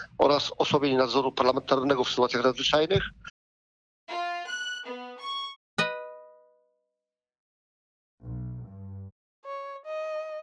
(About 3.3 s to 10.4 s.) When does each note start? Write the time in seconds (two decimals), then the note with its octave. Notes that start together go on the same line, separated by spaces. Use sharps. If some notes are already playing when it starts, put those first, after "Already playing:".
4.09 F4
4.46 F#6
4.86 B3
5.19 C#6
5.78 B4 D#5
8.24 B1
8.68 G2
9.45 C#5
9.86 D#5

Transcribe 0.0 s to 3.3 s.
oraz osłabienie nadzoru parlamentarnego w sytuacjach nadzwyczajnych